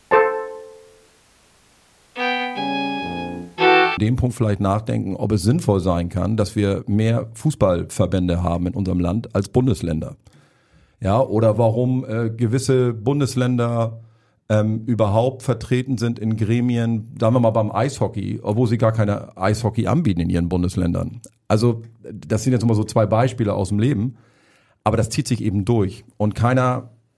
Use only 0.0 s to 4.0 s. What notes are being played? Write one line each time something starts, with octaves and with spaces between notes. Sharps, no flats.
A4 C5 A5
B3 G5
C#3 G3 C#4 G#5
A#1 F2
E3 F#4 G4 A4 A5